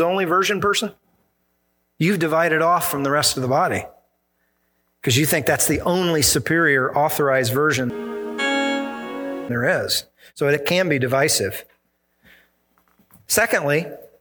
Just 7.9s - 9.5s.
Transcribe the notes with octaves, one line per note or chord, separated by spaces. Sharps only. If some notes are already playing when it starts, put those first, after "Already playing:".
Already playing: A#3 D#4 G#4
A#3 C#4 D#4 F#4
E3 A#3 C#4 F#4 C#5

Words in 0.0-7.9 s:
only version person, you've divided off from the rest of the body because you think that's the only superior authorized version